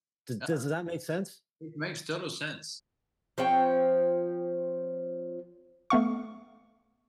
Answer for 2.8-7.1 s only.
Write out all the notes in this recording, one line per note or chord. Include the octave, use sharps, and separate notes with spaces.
F3 C4 C#5 G5
A3 B3 F5 C#6